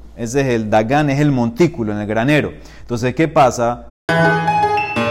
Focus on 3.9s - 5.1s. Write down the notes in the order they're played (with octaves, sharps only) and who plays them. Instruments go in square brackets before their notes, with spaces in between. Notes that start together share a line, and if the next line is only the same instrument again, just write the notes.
[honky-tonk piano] E3
G#4
G#5
G#4
E7
A#2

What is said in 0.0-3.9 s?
Ese es el dagan, es el montículo en el granero. Entonces, ¿qué pasa?